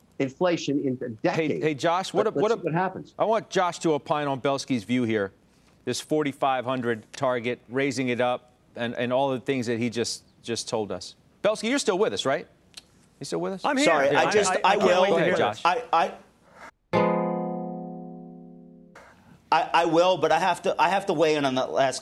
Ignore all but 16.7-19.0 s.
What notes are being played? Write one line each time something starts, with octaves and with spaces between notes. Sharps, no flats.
F3 G#3 B3